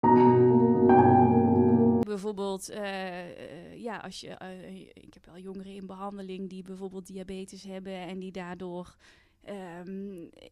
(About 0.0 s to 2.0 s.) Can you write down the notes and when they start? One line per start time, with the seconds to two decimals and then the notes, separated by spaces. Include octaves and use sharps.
0.03 B2 A#5
0.27 B2
0.50 A#3
0.75 B2
0.89 G5
0.98 B2 G#5
1.22 A#3
1.46 B2
1.68 A#3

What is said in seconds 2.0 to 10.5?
bijvoorbeeld, uh, uh, ja, als je, uh, ik heb wel jongeren in behandeling die bijvoorbeeld diabetes hebben en die daardoor um,